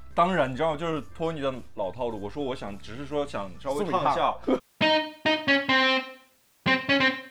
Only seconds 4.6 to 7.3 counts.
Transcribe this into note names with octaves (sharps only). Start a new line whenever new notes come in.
D#4
D#4
C#4
C4
C4
C#4
C4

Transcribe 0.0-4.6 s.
当然，你知道，就是托尼的老套路。我说，我想只是说想稍微烫一下，